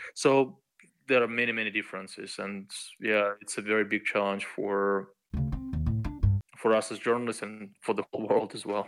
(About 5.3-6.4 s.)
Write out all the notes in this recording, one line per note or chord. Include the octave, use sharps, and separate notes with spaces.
D2 C#3
C4
D#2
A2
D4
G2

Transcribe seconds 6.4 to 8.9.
for us as journalists and for the whole world as well.